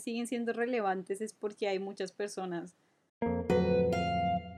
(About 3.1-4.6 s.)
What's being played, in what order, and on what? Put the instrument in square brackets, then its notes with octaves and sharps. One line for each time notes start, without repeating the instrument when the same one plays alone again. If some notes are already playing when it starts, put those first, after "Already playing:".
[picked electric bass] F2 A#3
[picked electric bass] D1 F2 F#3 [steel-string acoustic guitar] B4
[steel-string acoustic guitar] F5